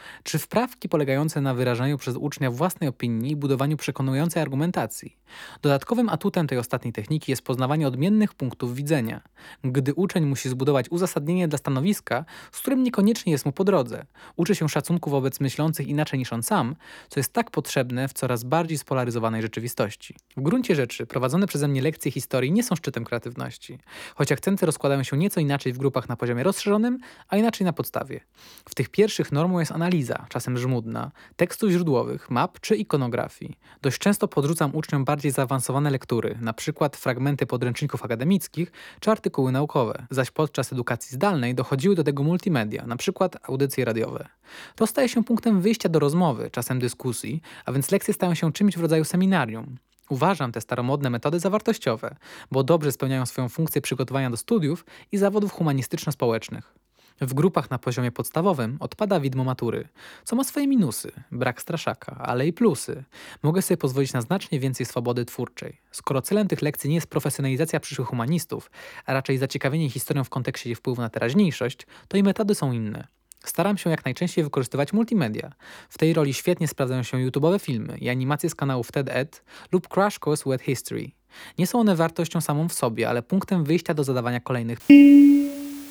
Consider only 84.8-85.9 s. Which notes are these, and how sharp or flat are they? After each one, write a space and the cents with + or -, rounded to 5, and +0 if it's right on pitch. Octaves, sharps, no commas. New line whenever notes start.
C#4 +45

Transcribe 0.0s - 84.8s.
Czy wprawki polegające na wyrażaniu przez ucznia własnej opinii i budowaniu przekonującej argumentacji. Dodatkowym atutem tej ostatniej techniki jest poznawanie odmiennych punktów widzenia, gdy uczeń musi zbudować uzasadnienie dla stanowiska, z którym niekoniecznie jest mu po drodze. Uczy się szacunku wobec myślących inaczej niż on sam, co jest tak potrzebne w coraz bardziej spolaryzowanej rzeczywistości. W gruncie rzeczy prowadzone przeze mnie lekcje historii nie są szczytem kreatywności, choć akcenty rozkładają się nieco inaczej w grupach na poziomie rozszerzonym, a inaczej na podstawie. W tych pierwszych normą jest analiza analiza, czasem żmudna, tekstów źródłowych, map czy ikonografii. Dość często podrzucam uczniom bardziej zaawansowane lektury, przykład fragmenty podręczników akademickich czy artykuły naukowe, zaś podczas edukacji zdalnej dochodziły do tego multimedia, przykład audycje radiowe. To staje się punktem wyjścia do rozmowy, czasem dyskusji, a więc lekcje stają się czymś w rodzaju seminarium. Uważam te staromodne metody za wartościowe, bo dobrze spełniają swoją funkcję przygotowania do studiów i zawodów humanistyczno-społecznych. W grupach na poziomie podstawowym odpada widmo matury, co ma swoje minusy, brak straszaka, ale i plusy. Mogę sobie pozwolić na znacznie więcej swobody twórczej. Skoro celem tych lekcji nie jest profesjonalizacja przyszłych humanistów, a raczej zaciekawienie historią w kontekście jej wpływu na teraźniejszość, to i metody są inne. Staram się jak najczęściej wykorzystywać multimedia. W tej roli świetnie sprawdzają się YouTube'owe filmy i animacje z kanałów TED-Ed lub Crash Course Web History. Nie są one wartością samą w sobie, ale punktem wyjścia do zadawania kolejnych